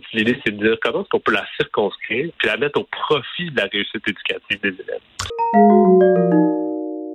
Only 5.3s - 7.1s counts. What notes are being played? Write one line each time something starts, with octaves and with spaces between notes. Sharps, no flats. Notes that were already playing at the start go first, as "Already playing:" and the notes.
Already playing: A#4
A#5
G#3 F5
F#4
F#3 F#4
D5
F3 A#4
D#4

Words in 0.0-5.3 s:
L'idée c'est de dire comment est-ce qu'on peut la circonscrire puis la mettre au profit de la réussite éducative des élèves.